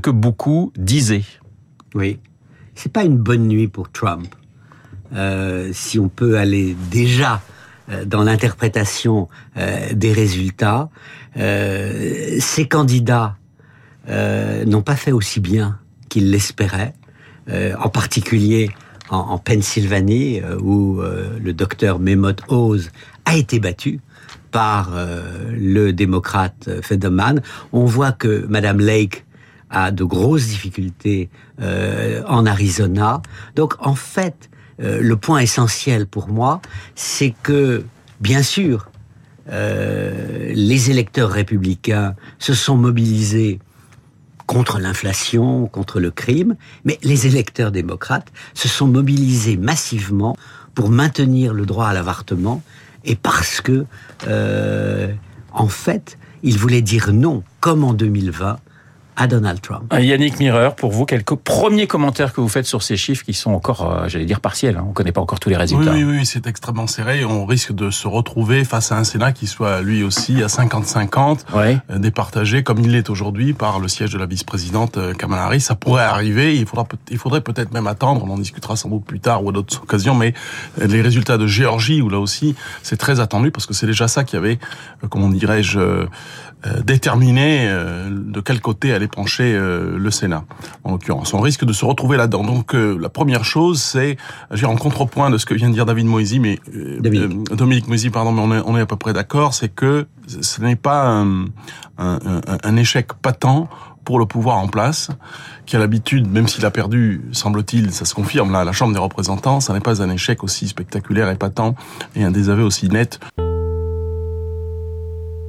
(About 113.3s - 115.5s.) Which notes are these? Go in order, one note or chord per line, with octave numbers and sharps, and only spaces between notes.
E2 A4